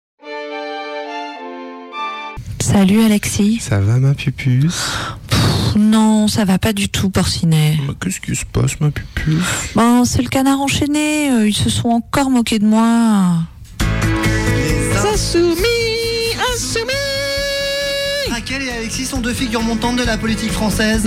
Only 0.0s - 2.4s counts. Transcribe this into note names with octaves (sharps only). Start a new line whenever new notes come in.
D4 A4 D5
D5 G5
D4 A4
F5 A5
C4 F4 A4
A3 D4 G4 A5 D6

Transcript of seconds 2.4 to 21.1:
Salut Alexis. Ça va ma pupuce Pff, non, ça va pas du tout, Porcinet. Bah, Qu'est-ce qui se passe ma pupuce Bon, c'est le canard enchaîné. euh, Ils se sont encore moqués de moi. Insoumis, insoumis. Raquel et Alexis sont deux figures montantes de la politique française.